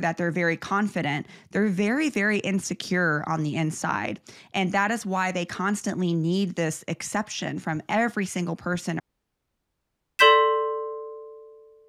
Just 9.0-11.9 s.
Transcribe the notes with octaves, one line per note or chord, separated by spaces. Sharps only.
A4 D5 C6 G6 B6 E7